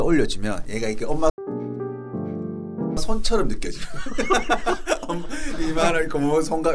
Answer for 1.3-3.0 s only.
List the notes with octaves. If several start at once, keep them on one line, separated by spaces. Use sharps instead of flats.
G4
B2 F#3 A#3 D4 G#4
G4
G2 D3 F3 A3
C#3 E3 G3 A#3